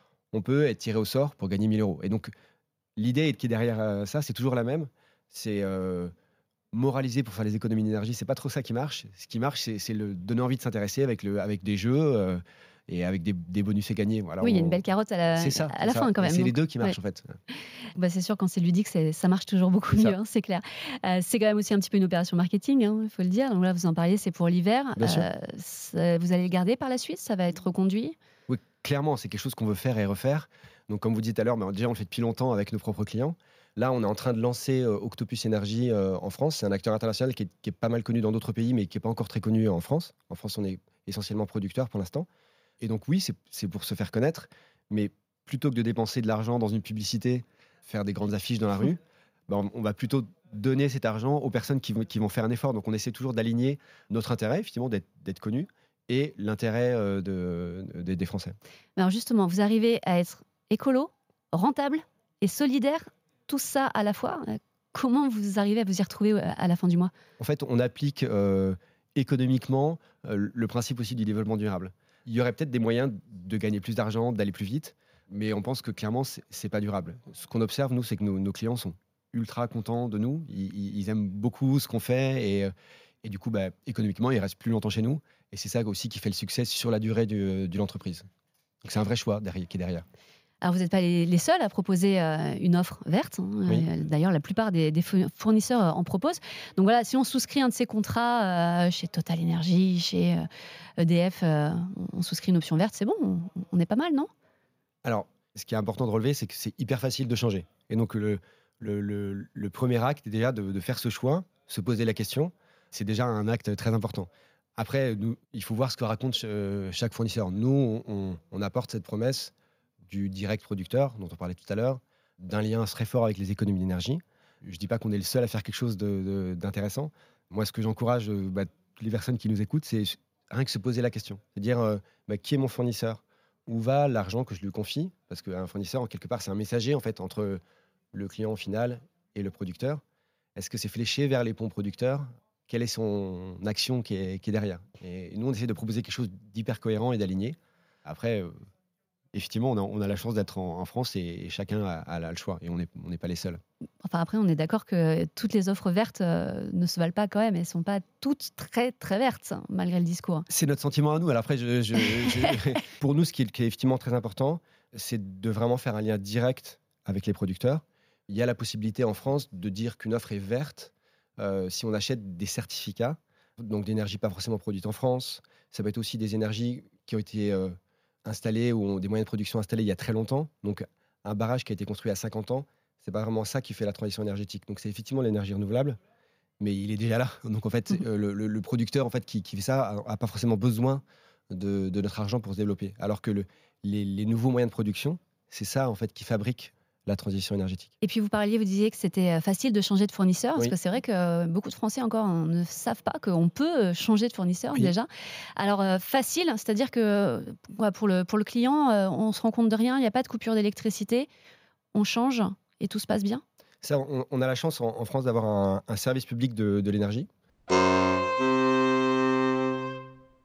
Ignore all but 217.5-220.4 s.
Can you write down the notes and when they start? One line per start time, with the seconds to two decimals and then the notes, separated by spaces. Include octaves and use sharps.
217.70 F#2 C5
218.40 C3